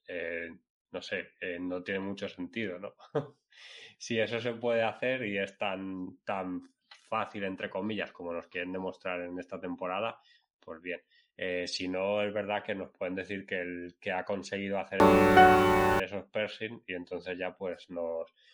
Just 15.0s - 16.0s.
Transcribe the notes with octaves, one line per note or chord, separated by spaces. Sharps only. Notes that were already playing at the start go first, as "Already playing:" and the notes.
Already playing: G2 F#3 A3 D4 F#4
F#4 F#5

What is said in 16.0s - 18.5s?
esos persing y entonces ya pues nos,